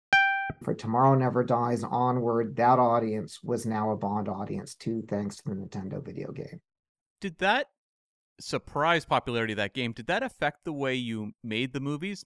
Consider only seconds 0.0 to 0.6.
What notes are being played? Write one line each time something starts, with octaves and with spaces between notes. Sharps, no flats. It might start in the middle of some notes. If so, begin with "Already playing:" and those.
G5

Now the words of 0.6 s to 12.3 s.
for Tomorrow Never Dies onward, that audience was now a Bond audience too, thanks to the Nintendo video game. Did that surprise popularity of that game, did that affect the way you made the movies